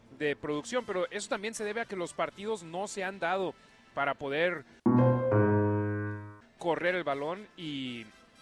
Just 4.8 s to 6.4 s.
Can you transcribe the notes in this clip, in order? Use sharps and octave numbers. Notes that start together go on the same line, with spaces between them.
B2
C5
G#2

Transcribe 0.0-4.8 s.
de producción, pero eso también se debe a que los partidos no se han dado para poder